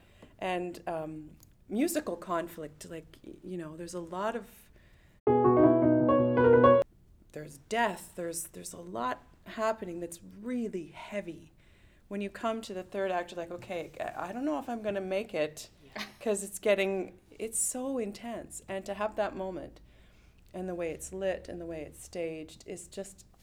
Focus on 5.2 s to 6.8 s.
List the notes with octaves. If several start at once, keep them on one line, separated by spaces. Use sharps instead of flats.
B2 G#4
B2 F#4
D#4
B2 E4
B2 D#4
B2
C#5
B2
B2 B4
A#4
B2 B4
C#5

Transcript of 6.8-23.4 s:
there's death. There's there's a lot happening that's really heavy. When you come to the third act, you're like, okay, I I don't know if I'm going to make it because it's getting it's so intense, and to have that moment and the way it's lit and the way it's staged is just